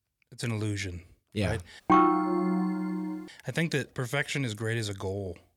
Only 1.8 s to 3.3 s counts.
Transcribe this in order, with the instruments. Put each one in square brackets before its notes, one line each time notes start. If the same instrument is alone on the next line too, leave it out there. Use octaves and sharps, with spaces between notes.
[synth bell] F#3 F4 [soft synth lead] D#4 [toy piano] G5 C#6 E6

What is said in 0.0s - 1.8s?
it's an illusion. Yeah. Right?